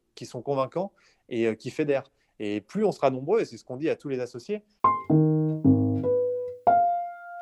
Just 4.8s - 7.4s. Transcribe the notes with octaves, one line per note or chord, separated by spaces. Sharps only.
C6
D#3
G#1
B4
F5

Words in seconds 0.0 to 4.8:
qui, sont convaincants et qui fédèrent. Et plus on sera nombreux, et c'est ce qu'on dit à tous les associés,